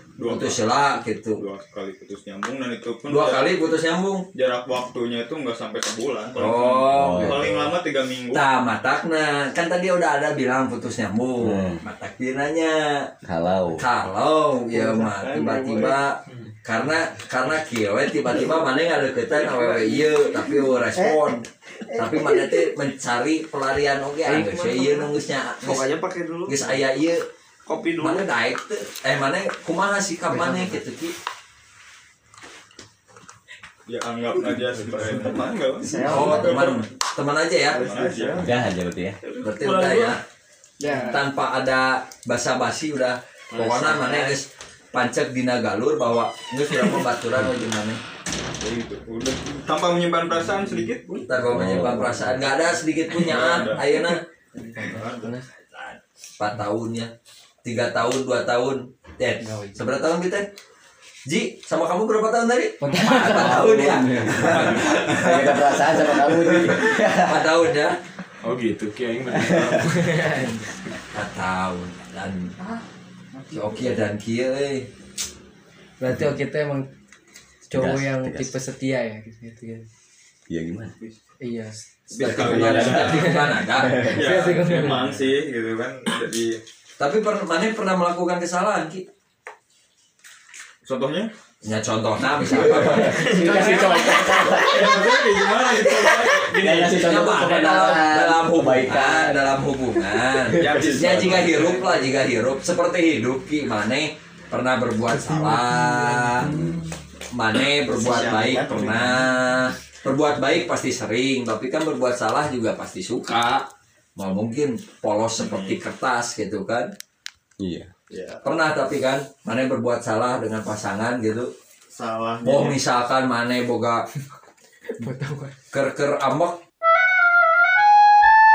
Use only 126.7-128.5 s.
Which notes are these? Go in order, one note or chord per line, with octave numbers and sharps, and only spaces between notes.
E5
F#5
F#5
F5
F5
E5
F5
F#5
G#5
A5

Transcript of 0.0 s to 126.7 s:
Dua putus lah gitu. Dua kali putus nyambung dan itu pun Dua jarak- kali putus nyambung. jarak waktunya itu nggak sampai sebulan. Paling, Oh, paling lama tiga minggu. Nah, matakna kan tadi udah ada bilang putus nyambung. Hmm. Matak dia nanya, kalau kalau ya mah tiba-tiba karena karena kieu we tiba-tiba mana nggak deketan awewe ieu tapi eueuh respon. Tapi mana teh mencari pelarian oge anu sih ieu nu geus nya geus- Pokoknya pakai dulu. geus aya ieu Kopi dulu. mana daek teh? Eh mana kumaha sikap mana gitu ki? Ya anggap aja sebagai teman nggak? oh teman teman aja ya. Udah aja berarti ya. Berarti udah ya. Ya. tanpa ada basa-basi udah. Pokoknya mana geus pancek dina galur bahwa geus urang mah baturan gitu. Udah. Tanpa menyimpan perasaan sedikit pun. Kalau menyimpan perasaan. Nggak ada sedikit punya ada. ayeuna empat tahun ya. Tiga tahun dua tahun. Dad, seberapa tahun kita Ji sama kamu berapa tahun tadi? Empat tahun ya. Ada perasaan sama kamu nih empat tahun ya. Oh gitu, berarti. empat tahun. Dan Oki dan Kia eh. Berarti oke kita emang cowok Tegas, yang tegas. tipe setia ya gitu ya. Iya gimana Iya. Seperti ada kan ada Ya memang sih gitu kan. Jadi tapi per, mana pernah melakukan kesalahan Ki contohnya ya contohnya misalnya kasih contoh gimana gini kasih contoh ada dalam, dalam kebaikan. dalam hubungan. Ya, ya jika hirup lah jika hirup. Seperti hidup ki mana pernah berbuat salah. mana berbuat baik pernah. Berbuat baik pasti sering tapi kan berbuat salah juga pasti suka. Mau mungkin polos seperti kertas gitu kan? Iya. Pernah tapi kan mana berbuat salah dengan pasangan gitu. Salahnya. Oh misalkan mana boga ker ker ambek